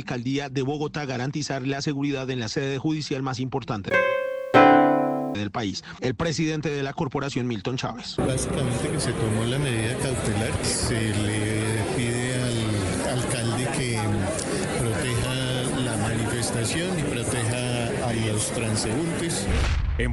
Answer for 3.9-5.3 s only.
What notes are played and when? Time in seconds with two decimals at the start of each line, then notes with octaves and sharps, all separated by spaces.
3.91 C5 C#5
4.54 D3 C4 E4 B4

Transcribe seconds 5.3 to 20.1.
del país. El presidente de la corporación, Milton Chávez. Básicamente que se tomó la medida cautelar, se le transeúntes. En